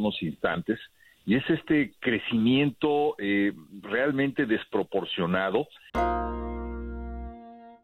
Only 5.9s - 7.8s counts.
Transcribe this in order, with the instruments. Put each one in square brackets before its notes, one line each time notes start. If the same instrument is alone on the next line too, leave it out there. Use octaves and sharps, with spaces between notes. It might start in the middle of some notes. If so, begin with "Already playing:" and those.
[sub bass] B1 [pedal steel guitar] A#3 [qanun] D#4 F4 [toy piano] F#4 C5 F5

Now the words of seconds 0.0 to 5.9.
unos instantes y es este crecimiento eh, realmente desproporcionado